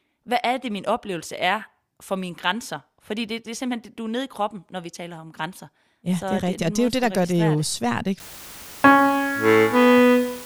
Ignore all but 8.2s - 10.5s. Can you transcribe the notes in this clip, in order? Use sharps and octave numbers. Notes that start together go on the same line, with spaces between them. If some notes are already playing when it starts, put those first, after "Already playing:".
C#4
A2
B3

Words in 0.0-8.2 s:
hvad er det, min oplevelse er for mine grænser. Fordi det, det er simpelthen, du er nede i kroppen, når vi taler om grænser. Ja, så det er rigtigt. Det, og det er jo det, der gør det jo svært, ikke?